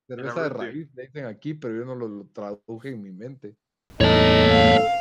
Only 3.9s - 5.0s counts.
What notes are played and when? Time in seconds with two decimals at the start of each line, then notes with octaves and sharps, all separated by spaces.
4.01 E2 A2 D#4 A4 C#5 A5
4.50 F5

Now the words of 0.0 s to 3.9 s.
Cerveza de raíz, dicen aquí, pero yo no lo traduje en mi mente.